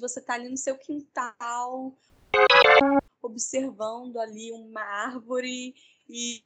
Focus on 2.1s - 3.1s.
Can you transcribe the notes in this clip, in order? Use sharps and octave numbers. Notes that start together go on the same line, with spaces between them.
G#4 C5 F#5
B4 C#5 G#5 B5 D#6 E6
A4 C5 D5 F5 F#5
C#4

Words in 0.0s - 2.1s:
você está ali no seu quintal,